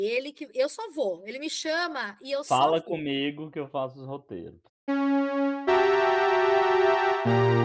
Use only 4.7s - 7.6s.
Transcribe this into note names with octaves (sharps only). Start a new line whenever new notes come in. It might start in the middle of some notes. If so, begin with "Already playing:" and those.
C#4
F#4 G4 E5 G5 A5 A#5
A#2 G4 A#5